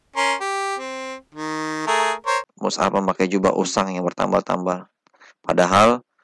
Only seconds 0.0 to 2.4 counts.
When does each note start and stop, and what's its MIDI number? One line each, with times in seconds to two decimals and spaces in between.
0.16 0.34 61
0.16 0.34 70
0.16 0.34 84
0.40 0.76 67
0.78 1.15 60
1.35 1.83 51
1.87 2.12 57
1.87 2.12 68
1.87 2.12 70
2.27 2.38 70
2.27 2.38 72
2.27 2.38 73